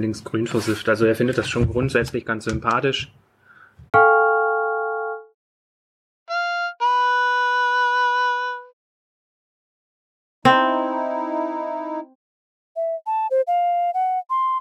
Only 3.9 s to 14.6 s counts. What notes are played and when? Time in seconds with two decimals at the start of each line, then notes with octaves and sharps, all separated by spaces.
3.94 A4 F5 G5 G#5 C#6 F6
6.30 F5
6.82 B4
10.45 C4 D#4 E4
12.76 E5
13.06 A5
13.31 C5
13.47 F5
13.94 F#5
14.30 C6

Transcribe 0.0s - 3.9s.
linksgrün versifft. Also er findet das schon grundsätzlich ganz sympathisch.